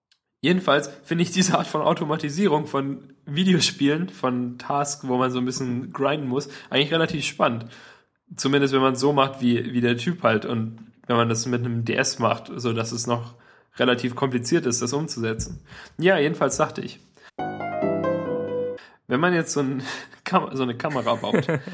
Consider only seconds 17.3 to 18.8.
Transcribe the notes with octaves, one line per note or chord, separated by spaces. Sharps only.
G#1 F#5
F5
D#5
G2 E3 G3 E5
C5
G#1 B4
B4